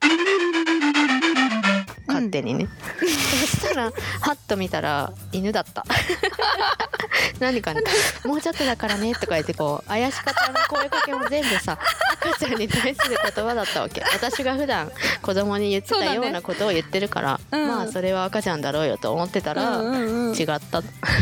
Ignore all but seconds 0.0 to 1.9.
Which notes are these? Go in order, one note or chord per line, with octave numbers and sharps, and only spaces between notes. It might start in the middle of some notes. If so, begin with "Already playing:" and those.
D4
E4
F4
G4
F4
E4
E4
D4
D4
C4
E4
C4
A3
G3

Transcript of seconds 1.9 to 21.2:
勝手にね、そしたらハッと見たら犬だった。何かね「もうちょっとだからね」とか言ってこう怪し方の声かけも全部さ赤ちゃんに対する言葉だったわけ。私が普段子供に言ってたようなことを言ってるから、うん。まあそれは赤ちゃんだろうよと思ってたら、うんうんうん。違った。